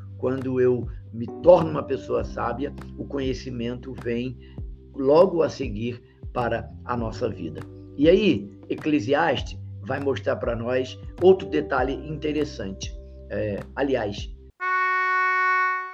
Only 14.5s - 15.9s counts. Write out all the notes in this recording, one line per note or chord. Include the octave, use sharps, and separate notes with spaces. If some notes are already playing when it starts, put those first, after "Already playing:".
F#4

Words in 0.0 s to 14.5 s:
Quando eu me torno uma pessoa sábia, o conhecimento vem logo a seguir para a nossa vida. E aí, Eclesiastes vai mostrar para nós outro detalhe interessante. É, aliás,